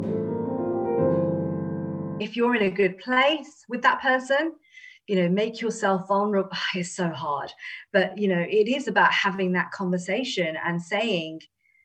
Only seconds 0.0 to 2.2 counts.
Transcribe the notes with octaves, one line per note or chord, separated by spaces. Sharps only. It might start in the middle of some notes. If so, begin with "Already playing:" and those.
Already playing: A1 G2 F3
A3
A#3
C4
F4
G4
A#4
G1 F2 E3 C5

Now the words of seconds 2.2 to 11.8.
If you're in a good place with that person, you know make yourself vulnerable is so hard but you know it is about having that conversation and saying